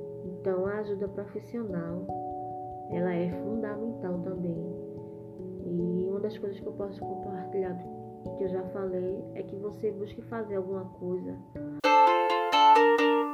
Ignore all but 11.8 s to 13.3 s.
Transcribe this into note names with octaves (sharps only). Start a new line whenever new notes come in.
D4 A4 C5
F4
F4
D4 A4
D4 A#4
D4 A#4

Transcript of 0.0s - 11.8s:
então, a ajuda profissional, ela é fundamental também. E uma das coisas que eu posso compartilhar que eu já falei é que você busque fazer alguma coisa,